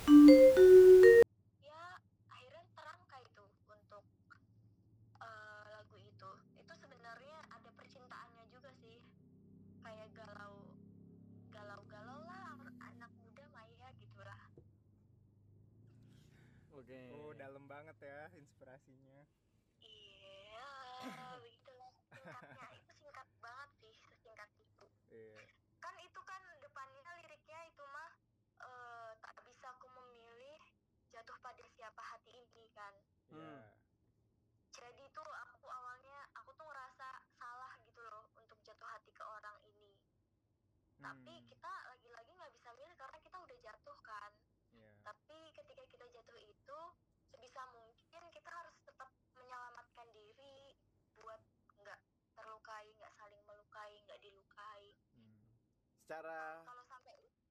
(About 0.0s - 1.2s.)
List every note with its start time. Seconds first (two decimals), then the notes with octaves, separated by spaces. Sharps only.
0.08 D4
0.28 C5
0.57 F#4
1.03 A#4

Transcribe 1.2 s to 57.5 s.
Ya akhirnya terangkai itu untuk eh, lagu itu. Itu sebenarnya ada percintaannya juga sih. Kayak galau galau-galau lah anak muda Maya gitulah. Oke. oh dalam banget ya inspirasinya iya begitulah. Singkatnya itu singkat banget sih sesingkat itu. Iya. Kan itu kan depannya liriknya itu mah eh, tak bisa aku memilih jatuh pada siapa hati ini kan. Iya. Jadi tuh aku awalnya aku tuh ngerasa salah gitu loh untuk jatuh hati ke orang ini. Tapi Hmm, kita lagi-lagi nggak bisa milih karena kita udah jatuh kan. Iya. Tapi ketika kita jatuh itu sebisa mungkin kita harus tetap menyelamatkan diri buat nggak terlukai nggak saling melukai nggak dilukai Hmm. Secara kalau sampai